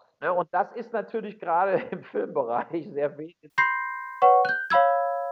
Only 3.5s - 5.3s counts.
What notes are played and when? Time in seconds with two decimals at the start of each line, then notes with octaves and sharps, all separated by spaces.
3.58 B5 C6 G6 A#6 C7
4.22 B4 C#5 F#5 C#6
4.45 F#6 G6
4.70 C#5 F5 B5 E6 G#6